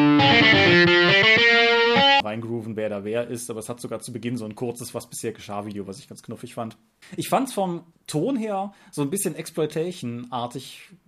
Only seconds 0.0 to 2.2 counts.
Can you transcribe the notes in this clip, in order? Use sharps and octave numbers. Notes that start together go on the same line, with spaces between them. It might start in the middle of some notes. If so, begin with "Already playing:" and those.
Already playing: D3
C#4
A#3
A3
G3
F3
F3
G3
A3
A#3
C#4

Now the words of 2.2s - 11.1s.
reingrooven, wer da wer ist, aber es hat sogar zu Beginn so ein kurzes, was bisher geschah Video, was ich ganz knuffig fand. Ich fand es vom Ton her so ein bisschen Exploitation-artig,